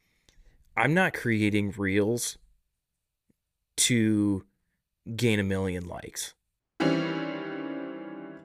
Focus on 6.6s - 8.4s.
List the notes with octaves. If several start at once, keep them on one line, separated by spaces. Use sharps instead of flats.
D#3 E3 G3 C4 C#4